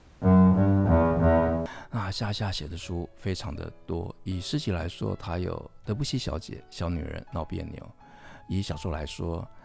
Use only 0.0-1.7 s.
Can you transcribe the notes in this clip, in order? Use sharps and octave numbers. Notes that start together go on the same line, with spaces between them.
F#2
G2
E2
E2